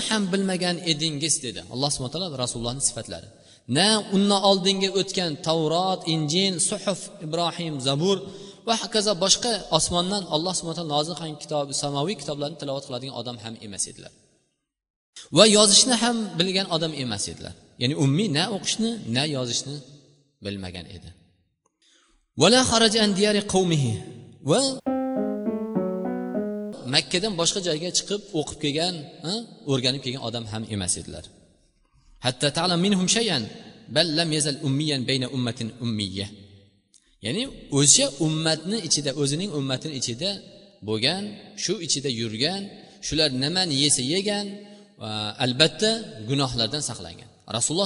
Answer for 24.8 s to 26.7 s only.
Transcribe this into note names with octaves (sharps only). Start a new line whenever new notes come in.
C4
G#3
A3
F#3
B3
G#3